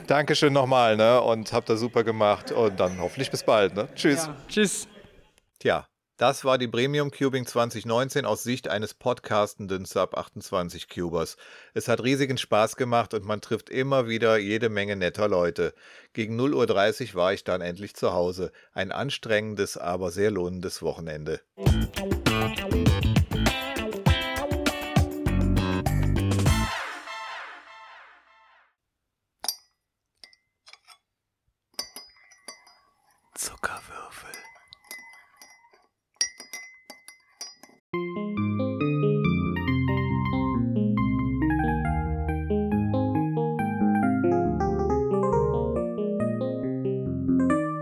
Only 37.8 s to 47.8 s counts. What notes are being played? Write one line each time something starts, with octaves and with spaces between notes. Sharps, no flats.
F3 C6
G#3
G#2 D6
C4
D3 D#6
G#3
F2 D6
F2
A#5
C3 C6
G3 A#5
C6
C2
C6
C4
A#2
G#3
C2 C6
C2 C6
D#3 A#5
G#5
G5
A#3 G#5
D#2 F5
D#2
D#3 G5
G#3
G#2 G#5
C4
D#3 G#5
A#3
G#2 G5
G#2
G5
C3 F5
F3
G#4
D2
G4
D2
G4
C3 G#4
G3 D5
C5
D2 A#4
A#3
F3 D5
G#3
A#2 D#5
C4
C3
G3
F2
F2
C5
D#3 D5